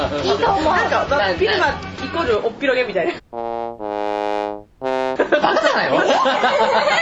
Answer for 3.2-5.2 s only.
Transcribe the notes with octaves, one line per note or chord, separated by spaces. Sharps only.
A#2
G#2
C3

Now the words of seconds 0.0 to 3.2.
いいと思う。なんか真っ昼間イコールおっぴろげみたいな。